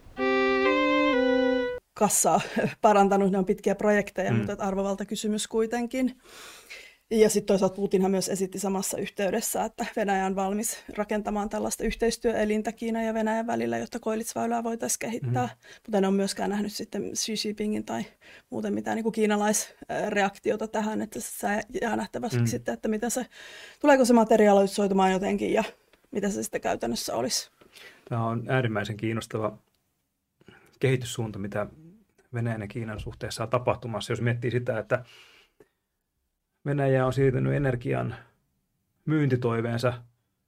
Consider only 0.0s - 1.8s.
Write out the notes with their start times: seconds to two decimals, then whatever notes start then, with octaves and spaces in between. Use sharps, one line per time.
0.18 C4 G4
0.66 D4 C5
1.13 C4 B4